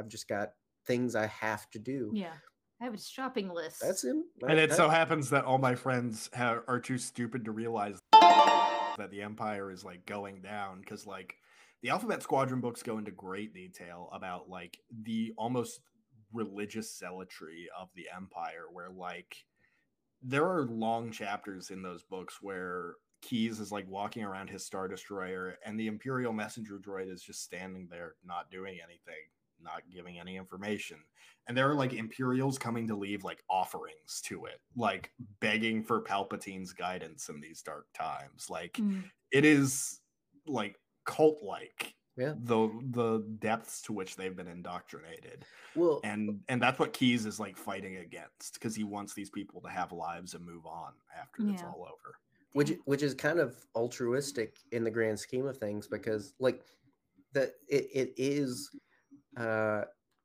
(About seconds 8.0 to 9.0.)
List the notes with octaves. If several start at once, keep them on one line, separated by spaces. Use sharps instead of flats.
A4
F4
A#5
D5
A#5